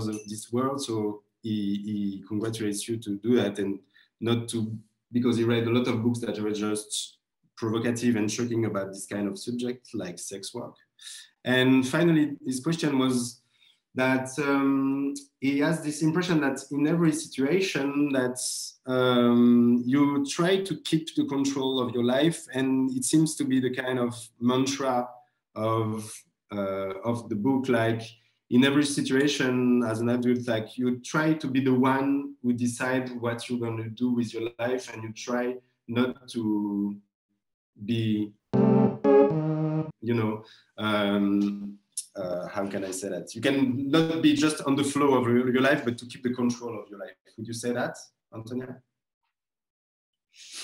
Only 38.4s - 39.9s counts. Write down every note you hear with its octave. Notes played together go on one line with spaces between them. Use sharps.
C3 G3 A3
G#3 C#4 G#4
D#3